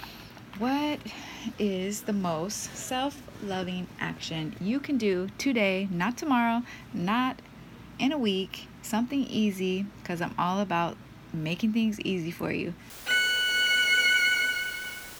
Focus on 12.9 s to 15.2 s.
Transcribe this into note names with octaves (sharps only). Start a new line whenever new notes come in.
F#6 C#7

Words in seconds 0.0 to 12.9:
What is the most self loving action you can do today, not tomorrow, not in a week? Something easy, because I'm all about making things easy for you.